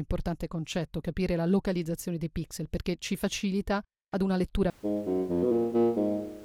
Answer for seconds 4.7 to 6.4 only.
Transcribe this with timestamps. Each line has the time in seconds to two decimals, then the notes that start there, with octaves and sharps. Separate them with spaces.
4.84 G#2
5.06 F#2
5.29 F2
5.43 B2
5.51 A#2
5.74 A#2
5.96 G#2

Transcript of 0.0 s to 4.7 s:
importante concetto, capire la localizzazione dei pixel perché ci facilita ad una lettura